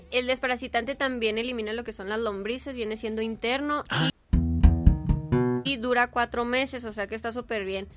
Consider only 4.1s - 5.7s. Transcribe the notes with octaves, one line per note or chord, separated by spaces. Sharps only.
E2
E2
D#3
D#3
B2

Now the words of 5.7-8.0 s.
y dura cuatro meses, o sea que está súper bien.